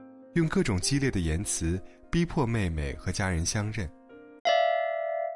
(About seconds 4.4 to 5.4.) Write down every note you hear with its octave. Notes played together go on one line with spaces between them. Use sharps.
D5 E5 F5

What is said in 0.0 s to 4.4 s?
用各种激烈的言辞逼迫妹妹和家人相认。